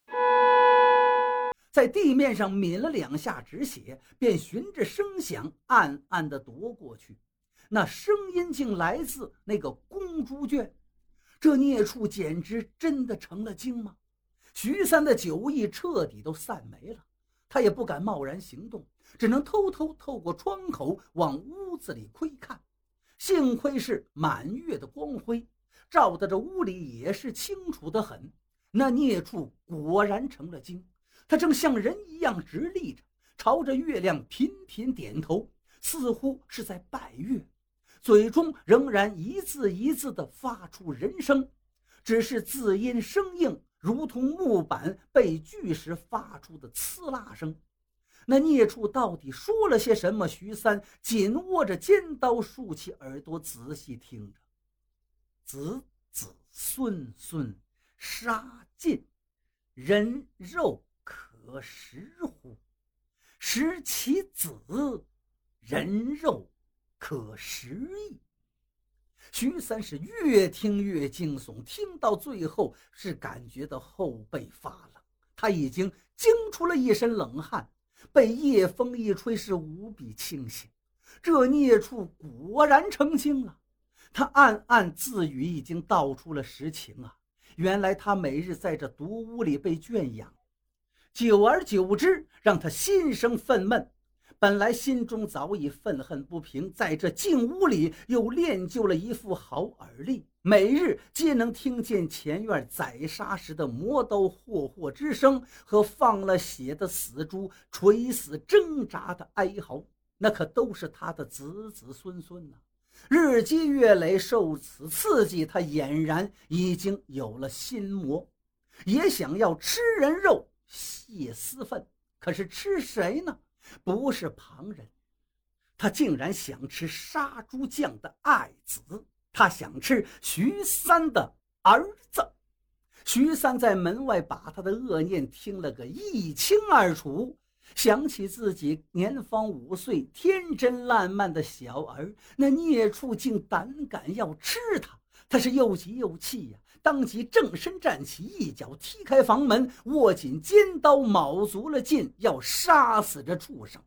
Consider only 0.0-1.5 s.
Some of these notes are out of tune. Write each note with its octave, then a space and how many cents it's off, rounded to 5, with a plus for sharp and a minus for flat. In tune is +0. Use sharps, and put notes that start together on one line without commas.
B4 +0 G#5 +45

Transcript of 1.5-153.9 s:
在地面上抿了两下止血，便循着声响暗暗地踱过去。那声音竟来自那个公猪圈。这孽畜简直真的成了精吗？徐三的酒意彻底都散没了，他也不敢贸然行动，只能偷偷透过窗口往屋子里窥看。幸亏是满月的光辉，照得这屋里也是清楚的很。那孽畜果然成了精，他正像人一样直立着，朝着月亮频频点头，似乎是在拜月，嘴中仍然一字一字地发出人声，只是字音生硬。如同木板被锯时发出的刺啦声，那孽畜到底说了些什么？徐三紧握着尖刀，竖起耳朵仔细听着。子子孙孙杀尽，人肉可食乎？食其子，人肉可食矣。徐三是越听越惊悚，听到最后是感觉到后背发冷，他已经惊出了一身冷汗，被夜风一吹是无比清醒。这孽畜果然成精了，他暗暗自语，已经道出了实情啊！原来他每日在这毒屋里被圈养，久而久之，让他心生愤懑。本来心中早已愤恨不平，在这静屋里又练就了一副好耳力，每日皆能听见前院宰杀时的磨刀霍霍之声和放了血的死猪垂死挣扎的哀嚎。那可都是他的子子孙孙呐！日积月累，受此刺激，他俨然已经有了心魔，也想要吃人肉泄私愤。可是吃谁呢？不是旁人，他竟然想吃杀猪匠的爱子，他想吃徐三的儿子。徐三在门外把他的恶念听了个一清二楚。想起自己年方五岁、天真烂漫的小儿，那孽畜竟胆敢要吃他，他是又急又气呀！当即正身站起，一脚踢开房门，握紧尖刀，卯足了劲要杀死这畜生。